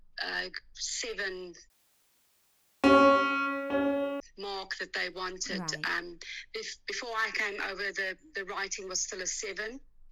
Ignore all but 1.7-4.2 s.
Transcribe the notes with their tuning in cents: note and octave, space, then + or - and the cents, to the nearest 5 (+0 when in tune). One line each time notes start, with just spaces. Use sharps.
C#4 -5
C#4 +20